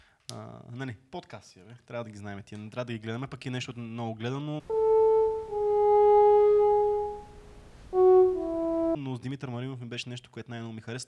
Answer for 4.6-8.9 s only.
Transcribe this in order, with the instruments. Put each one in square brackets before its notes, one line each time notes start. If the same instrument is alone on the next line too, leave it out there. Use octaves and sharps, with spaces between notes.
[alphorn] A4
G#4
F#4
E4